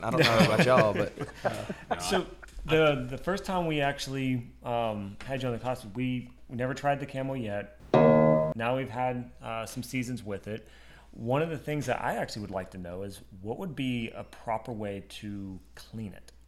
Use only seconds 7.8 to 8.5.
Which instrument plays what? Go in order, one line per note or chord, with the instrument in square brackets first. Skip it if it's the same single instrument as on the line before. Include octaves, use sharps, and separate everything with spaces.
[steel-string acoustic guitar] D#2